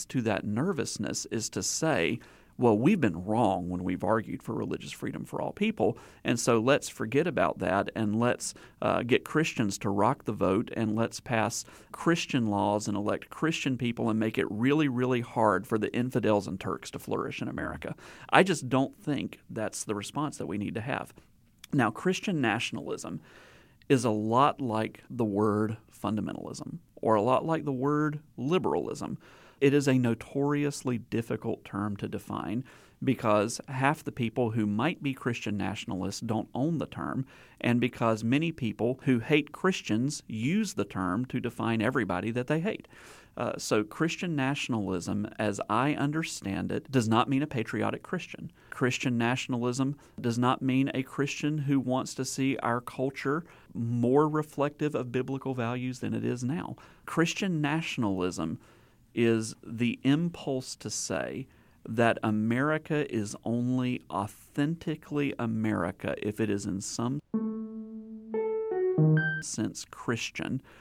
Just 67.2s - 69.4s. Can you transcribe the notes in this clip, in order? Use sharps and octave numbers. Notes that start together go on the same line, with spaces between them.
A3
A4
F#4
D#3
G6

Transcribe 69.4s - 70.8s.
sense Christian,